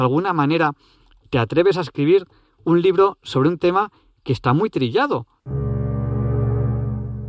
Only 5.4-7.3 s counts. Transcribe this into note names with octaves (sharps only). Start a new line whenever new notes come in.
C#2 A#2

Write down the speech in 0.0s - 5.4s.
de alguna manera te atreves a escribir un libro sobre un tema que está muy trillado?